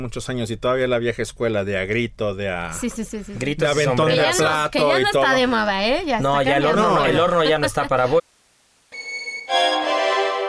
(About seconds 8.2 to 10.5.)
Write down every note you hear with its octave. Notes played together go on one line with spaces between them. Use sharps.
C#7
D#4 F#4 C5 F5 G5 G#6
G4 B4 D5 E5 C6